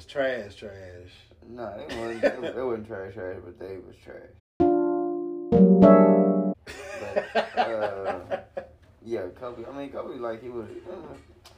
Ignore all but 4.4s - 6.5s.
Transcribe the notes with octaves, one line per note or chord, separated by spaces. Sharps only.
D4 F4
F#3 G3 A#3
G3 A#3 D4 G#4 C#5 E5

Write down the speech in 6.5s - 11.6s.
But, uh, yeah, Kobe. I mean, Kobe, like, he would uh,